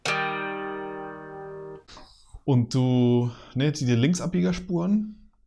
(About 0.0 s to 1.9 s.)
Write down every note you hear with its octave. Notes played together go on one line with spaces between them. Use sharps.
D#3 G3